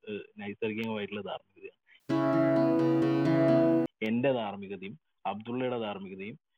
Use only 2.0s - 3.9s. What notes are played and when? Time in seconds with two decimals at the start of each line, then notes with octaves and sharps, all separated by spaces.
2.09 C#3 C#4 E4
2.33 E3
2.56 B3
2.79 C#3
3.02 C#3
3.25 E3
3.48 B3